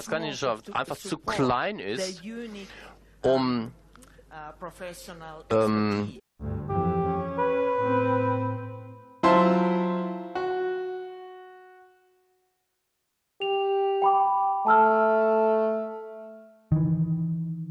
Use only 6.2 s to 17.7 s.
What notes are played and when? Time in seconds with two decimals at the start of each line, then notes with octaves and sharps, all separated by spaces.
6.40 D2 G2
6.69 F2 E3 G4
7.05 C#4
7.39 B4
7.77 A2 C4
9.23 F#3 E4 F4 C5 A5 C6
10.35 F#4
13.42 G4 F7
14.02 G5 B5 D6
14.66 A3 A5 E6 F6
16.72 D#3 E3